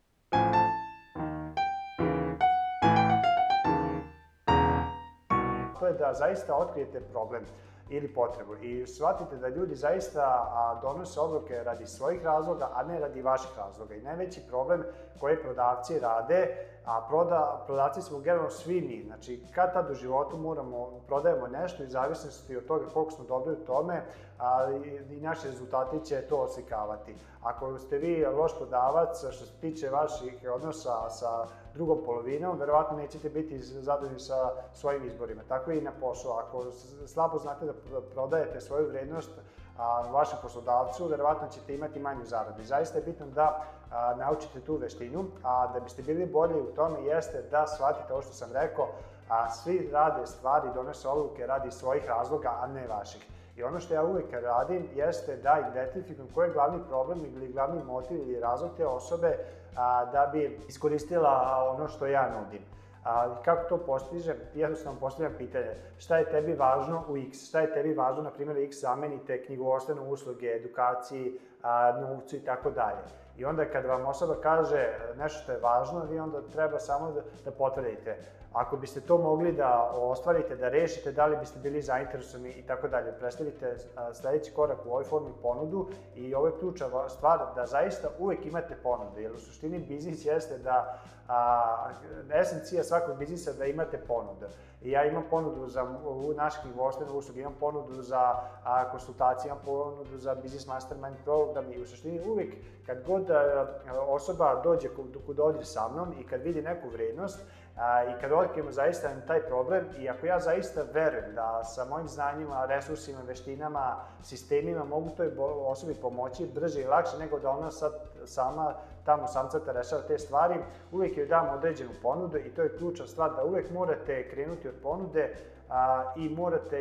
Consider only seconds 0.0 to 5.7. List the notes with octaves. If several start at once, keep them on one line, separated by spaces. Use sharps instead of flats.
A1 A2 F3 G#5
A5
D#2 D#3
G5
D#2 C#3 E3
F#5
A1 A2 E3 G#5
G5
F#5
F5
F#5
G5
D#2 C#3 E3 A5
E1 E2 C#3 A#5
C2 B2 C#6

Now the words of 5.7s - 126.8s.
to je da zaista otkrijete problem ili potrebu. I shvatite da ljudi zaista donose odluke radi svojih razloga, a ne radi vaših razloga. I najveći problem koji prodavci rade, a proda, prodavci smo generalno svi mi, znači kad tad u životu moramo, prodajemo nešto i zavisnosti od toga koliko smo dobri u tome, a, i, i naši rezultati će to oslikavati. Ako ste vi loš prodavac što se tiče vaših odnosa sa drugom polovinom, verovatno nećete biti zadovoljni sa svojim izborima. Tako i na poslu. Ako slabo znate da prodajete svoju vrednost a, vašem poslodavcu, verovatno ćete imati manju zaradu. I zaista je bitno da a, naučite tu veštinu, a da biste bili bolji u tome jeste da shvatite ovo što sam rekao, a svi rade stvari, donose odluke radi svojih razloga, a ne vaših. I ono što ja uvek radim jeste da identifikujem koji je glavni problem ili glavni motiv ili razlog te osobe a, da bi iskoristila ono što ja nudim. Ali kako to postižem? Jednostavno postavljam pitanje šta je tebi važno u X, šta je tebi važno, na primjer, X zamenite knjigovodstvene usluge, edukaciji, novcu i tako dalje. I onda kad vam osoba kaže nešto što je važno, vi onda treba samo da, da potvrdite. Ako biste to mogli da ostvarite, da rešite, da li biste bili zainteresovani i tako dalje. Predstavite sledeći korak u ovoj formi ponudu i ovo je ključa stvar da zaista uvek imate ponudu, jer u suštini biznis jeste da a, esencija svakog biznisa da imate ponudu. I ja imam ponudu za naš knjigovodstvene usluge, imam ponudu za a, konsultacije, imam ponudu za Business Mastermind program i u suštini uvek kad god osoba dođe kud dođe sa mnom i kad vidi neku vrednost, I kad otkrijemo zaista taj problem i ako ja zaista verujem da sa mojim znanjima, resursima, veštinama, sistemima mogu toj osobi pomoći brže i lakše nego da ona sad sama tamo samcata rešava te stvari, uvek joj dam određenu ponudu i to je ključna stvar da uvek morate krenuti od ponude a, i morate